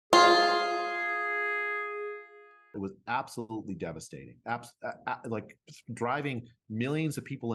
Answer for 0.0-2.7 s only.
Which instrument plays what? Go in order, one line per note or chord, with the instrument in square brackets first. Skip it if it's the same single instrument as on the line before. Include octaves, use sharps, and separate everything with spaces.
[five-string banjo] F4 [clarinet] G#4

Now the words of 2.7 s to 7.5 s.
it was absolutely devastating. Abs- like driving millions of people